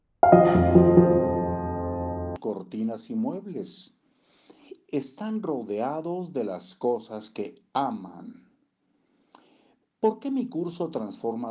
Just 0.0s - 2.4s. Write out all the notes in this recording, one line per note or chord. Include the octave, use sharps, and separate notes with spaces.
F5
F3 D#5
F2
F3
F3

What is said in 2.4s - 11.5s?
cortinas y muebles. Están rodeados de las cosas que aman. ¿Por qué mi curso transforma